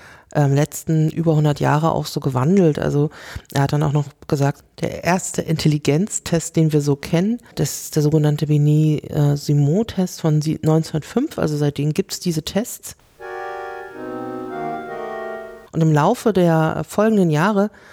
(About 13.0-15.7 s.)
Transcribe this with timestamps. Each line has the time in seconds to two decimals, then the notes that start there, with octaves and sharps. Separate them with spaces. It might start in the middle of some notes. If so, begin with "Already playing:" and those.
13.21 F#4 G4 A#4 D5 G#5
13.94 B2 C4 D#4
14.51 D#3 A#3 F#4 G4 F5
14.88 A3 F#4 G4 A#4 D#5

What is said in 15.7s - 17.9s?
Und im Laufe der folgenden Jahre